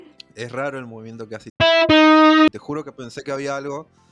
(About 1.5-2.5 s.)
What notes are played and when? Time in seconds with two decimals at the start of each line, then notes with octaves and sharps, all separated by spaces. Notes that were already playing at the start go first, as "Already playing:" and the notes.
1.61 E4
1.89 D#4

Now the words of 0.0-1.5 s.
Es raro el movimiento que hace.